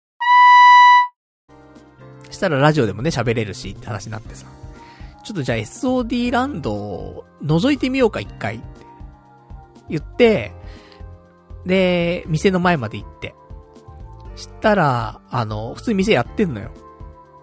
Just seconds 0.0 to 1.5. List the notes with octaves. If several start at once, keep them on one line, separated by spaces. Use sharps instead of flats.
B5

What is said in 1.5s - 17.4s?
したらラジオでもね、喋れるしって話になってさ。ちょっとじゃあ SOD ランドを覗いてみようか一回って 言って、で、店の前まで行って。したら、あの、普通に店やってんのよ。